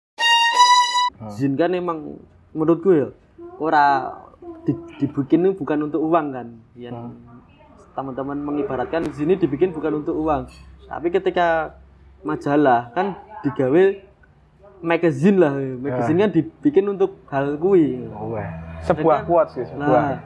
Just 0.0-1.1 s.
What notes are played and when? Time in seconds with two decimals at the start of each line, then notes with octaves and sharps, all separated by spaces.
0.19 A#5
0.54 B5